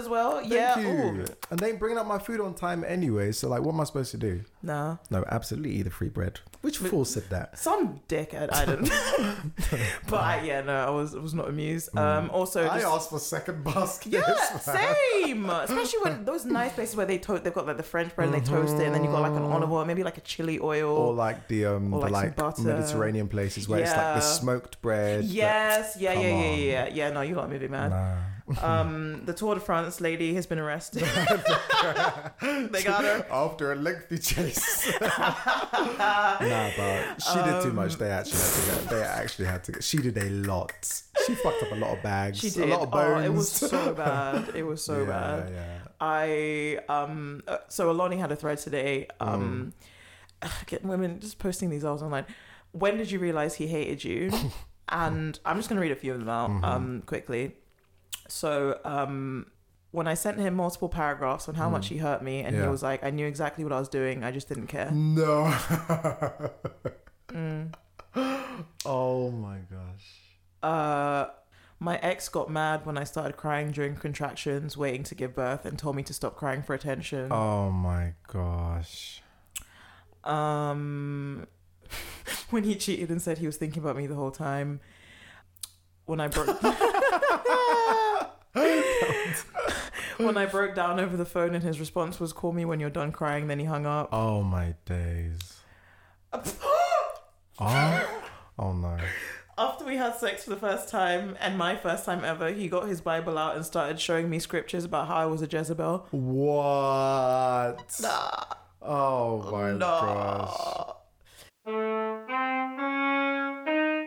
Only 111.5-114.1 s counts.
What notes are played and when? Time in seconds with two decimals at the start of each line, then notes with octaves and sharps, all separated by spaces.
111.67 A3
112.29 C4
112.77 C#4
113.67 D#4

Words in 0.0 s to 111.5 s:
as well. Thank yeah. you. ooh. And they ain't bringing out my food on time anyway. So like, what am I supposed to do? No, No, absolutely eat the free bread. Which fool said that? Some dickhead. I didn't. but I, yeah, no, I was I was not amused. Um, also, Mm. I just- asked for second basket. yeah, same. Especially when those nice places where they to- they've got like the French bread and they toast it, and then you got like an olive oil, maybe like a chili oil. Or like the um Or the like some like. Mediterranean places where it's like the smoked bread. yes, yeah, yeah, yeah, yeah, yeah. No, you got movie man. Nah. Um, the Tour de France lady has been arrested. they got her. After a lengthy chase. nah, but she did too much. They actually had to get. They actually had to get. She did a lot. She fucked up a lot of bags. She did. A lot of bones. Oh, it was so bad. It was so yeah, bad. Yeah. I um uh, so Aloni had a thread today. Um Mm. getting women just posting these hours online. When did you realize he hated you? and I'm just gonna read a few of them out Mm-hmm. um quickly. So um when I sent him multiple paragraphs on how much he hurt me, and he Mm. Was like, I knew exactly what I was doing, I just didn't care. No. Mm. Oh my gosh. Uh, my ex got mad when I started crying during contractions, waiting to give birth, and told me to stop crying for attention. Oh my gosh. Um, when he cheated and said he was thinking about me the whole time. When I broke. when I broke down over the phone and his response was "Call me when you're done crying." Then he hung up. Oh my days. Oh. Oh no. After we had sex for the first time and my first time ever, he got his Bible out and started showing me scriptures about how I was a Jezebel. What? Oh my No. gosh.